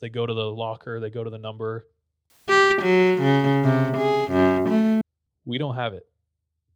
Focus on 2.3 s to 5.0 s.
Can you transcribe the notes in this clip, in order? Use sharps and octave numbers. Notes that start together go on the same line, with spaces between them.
G4
F#3
C#3
C3
G#4
F#2
A3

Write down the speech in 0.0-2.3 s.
They go to the locker. They go to the number.